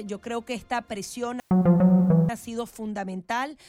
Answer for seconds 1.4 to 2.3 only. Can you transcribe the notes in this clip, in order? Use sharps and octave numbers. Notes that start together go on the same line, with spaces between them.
F#3
F3
F#3
E3